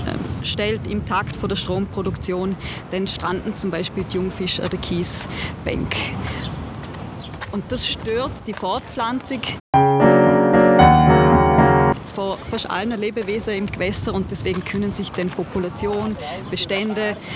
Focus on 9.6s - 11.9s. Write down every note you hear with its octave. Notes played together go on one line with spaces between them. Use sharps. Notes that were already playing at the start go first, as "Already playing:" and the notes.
C#3 G5
F#3 A#3 D4
C#3
F#3 A#3 D4
D#2 F#5
C#3 F#3 A#3
D#2
C#3 F#3 A#3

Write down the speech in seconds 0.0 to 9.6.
abstellt im Takt von der Stromproduktion, dann stranden zum Beispiel die Jungfische an der Kiesbank. Und das stört die Fortpflanzung